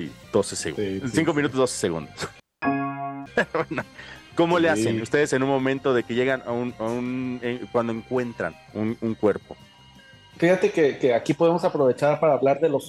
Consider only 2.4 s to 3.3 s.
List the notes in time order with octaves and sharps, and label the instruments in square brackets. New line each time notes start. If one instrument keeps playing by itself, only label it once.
[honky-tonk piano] C#3 C#4 F5 C#6 G#6 D#7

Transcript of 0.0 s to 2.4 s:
y 12 segundos. 5 minutos, 12 segundos.